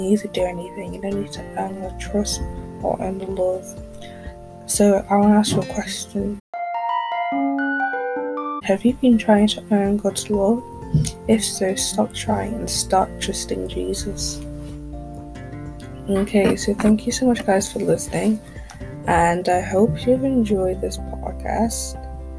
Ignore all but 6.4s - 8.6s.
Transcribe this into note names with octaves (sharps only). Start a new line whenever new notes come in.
F5
A#5
B5
F5
C#4
F#6
G5
B4
D4
D6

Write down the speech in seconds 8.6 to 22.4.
Have you been trying to earn God's love? If so, stop trying and start trusting Jesus. Okay, so thank you so much, guys, for listening, and I hope you've enjoyed this podcast.